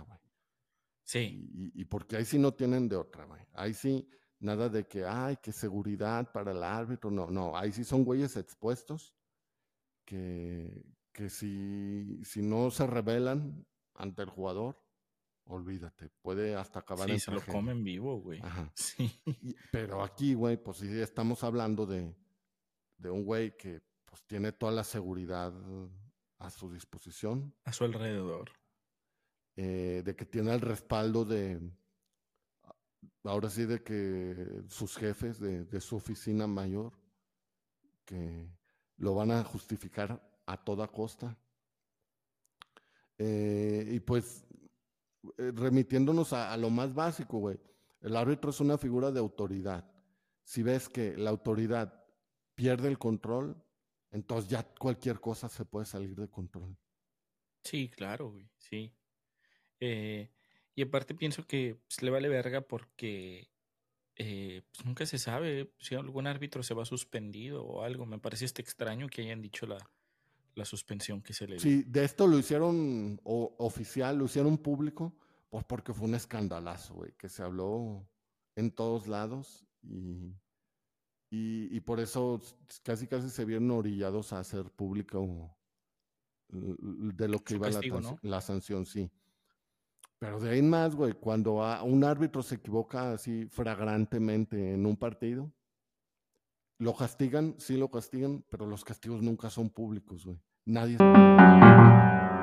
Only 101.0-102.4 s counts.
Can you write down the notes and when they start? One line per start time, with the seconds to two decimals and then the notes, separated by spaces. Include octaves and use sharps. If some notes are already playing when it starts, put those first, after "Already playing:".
Already playing: G3
101.14 G3
101.39 F#2
101.62 A#2 G3
101.78 A#2